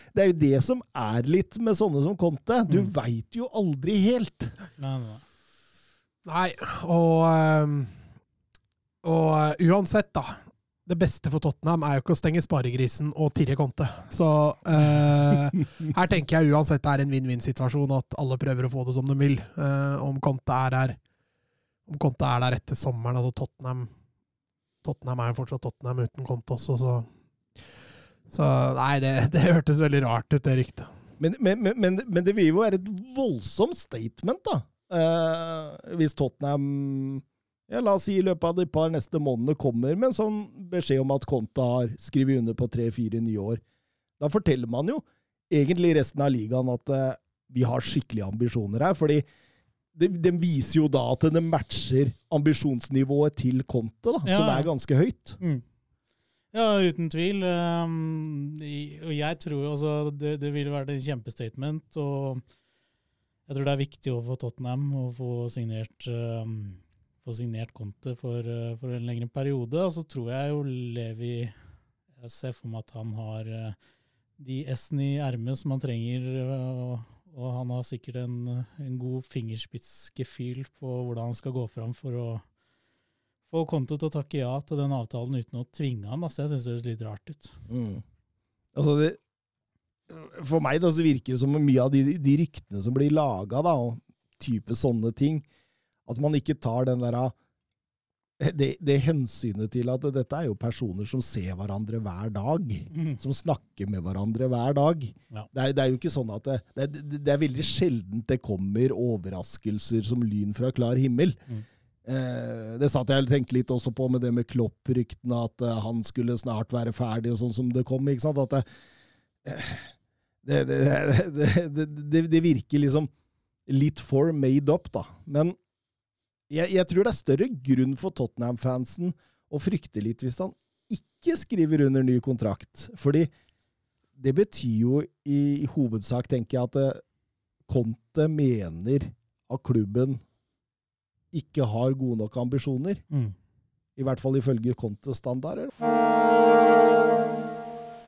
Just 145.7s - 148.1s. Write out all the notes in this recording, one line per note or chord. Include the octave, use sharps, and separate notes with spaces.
D#3 A3 A#3